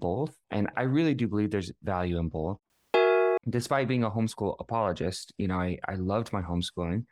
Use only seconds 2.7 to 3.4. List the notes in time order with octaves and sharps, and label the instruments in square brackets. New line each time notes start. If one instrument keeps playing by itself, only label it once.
[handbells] F#4 A#4 E5 G#5